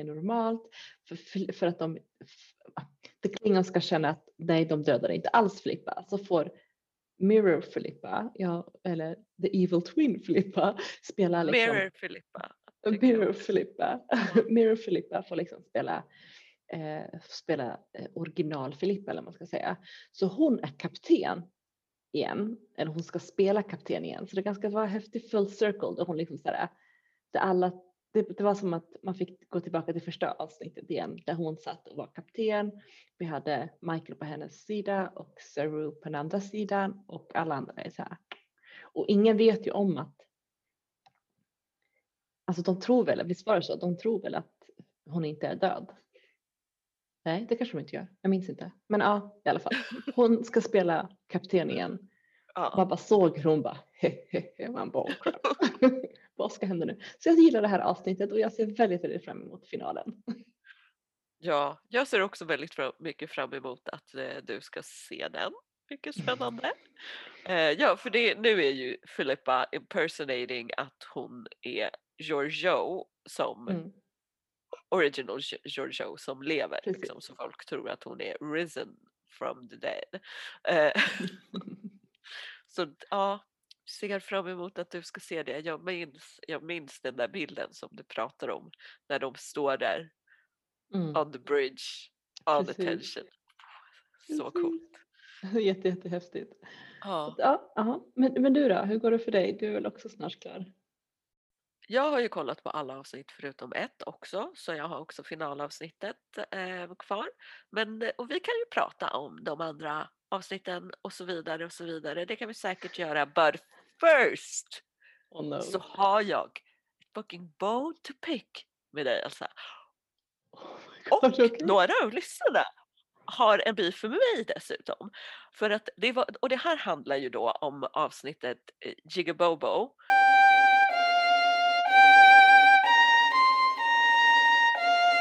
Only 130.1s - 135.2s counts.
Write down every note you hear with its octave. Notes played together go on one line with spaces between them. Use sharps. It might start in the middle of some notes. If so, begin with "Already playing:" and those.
Already playing: G5
F5
G5
A#5
C6
A#5
F5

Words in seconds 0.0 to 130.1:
är normalt, för, för, för att de, the Klingon ska känna att nej, de dödar inte alls Filippa, så får Mirror Filippa, ja, eller the evil twin Filippa spela liksom Mirror Filippa. Mirror Filippa. Får liksom spela, eh, spela eh, original Filippa eller vad man ska säga. Så hon är kapten igen, eller hon ska spela kapten igen. Så det ganska vara häftig full circle där hon liksom sådär, där alla, det, det var som att man fick gå tillbaka till första avsnittet igen där hon satt och var kapten. Vi hade Michael på hennes sida och Saru på den andra sidan och alla andra är så här. Och ingen vet ju om att Alltså de tror väl, visst var det så? De tror väl att hon inte är död? Nej, det kanske de inte gör. Jag minns inte. Men ja, i alla fall. Hon ska spela kapten igen. Ja. Man bara såg hon bara hehehe. Man bara oh, crap. Vad ska hända nu? Så jag gillar det här avsnittet och jag ser väldigt, väldigt fram emot finalen. ja, jag ser också väldigt fram, mycket fram emot att eh, du ska se den. Mycket spännande. Eh, ja, för det, nu är ju Filippa impersonating att hon är Giorgio som Mm. original Gi- Giorgio som lever. Precis. Liksom, så folk tror att hon är risen from the dead. Eh, så ja, ser fram emot att du ska se det. Jag minns, jag minns den där bilden som du pratar om när de står där Mm. on the bridge, all Precis. attention. Så coolt. Jätte, jättehäftigt. Ja. Ja, aha. men, men du då, hur går det för dig? Du är väl också snart klar? Jag har ju kollat på alla avsnitt förutom ett också så jag har också finalavsnittet eh, kvar. Men, eh, och vi kan ju prata om de andra avsnitten och så vidare och så vidare. Det kan vi säkert göra. But first Oh no. så har jag ett fucking bone to pick med dig Elsa. Oh my Och några av lyssnarna har en beef med mig dessutom. För att det var, och det här handlar ju då om avsnittet eh, Jigabobo